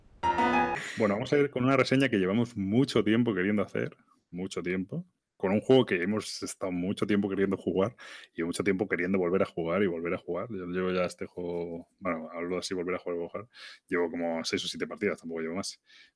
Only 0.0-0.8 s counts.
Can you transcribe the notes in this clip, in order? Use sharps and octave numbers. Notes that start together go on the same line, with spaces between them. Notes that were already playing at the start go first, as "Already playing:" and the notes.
F2 A#5
B3 A#5
G#5